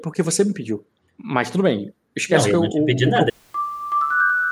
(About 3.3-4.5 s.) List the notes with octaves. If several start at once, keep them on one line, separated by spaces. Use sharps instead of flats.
D6
D6
E6
F#6
G6
F#6